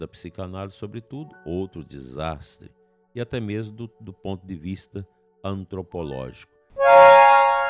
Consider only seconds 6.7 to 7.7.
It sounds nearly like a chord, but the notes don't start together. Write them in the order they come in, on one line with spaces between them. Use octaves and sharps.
C#5 G#5 F5 A#5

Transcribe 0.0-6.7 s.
da psicanálise, sobretudo, outro desastre. E até mesmo do, do ponto de vista antropológico.